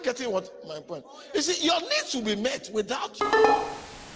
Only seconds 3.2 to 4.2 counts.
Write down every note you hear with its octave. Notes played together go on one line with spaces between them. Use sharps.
G#4
A4
G#5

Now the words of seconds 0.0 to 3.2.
getting what my point? You see, your needs will be met without